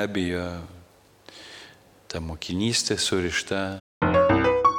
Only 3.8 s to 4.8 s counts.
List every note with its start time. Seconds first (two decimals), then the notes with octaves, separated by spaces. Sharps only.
4.02 F1
4.14 C#5
4.29 C2
4.44 B4
4.65 C#6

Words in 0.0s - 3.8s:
abejo, ta mokinystė surišta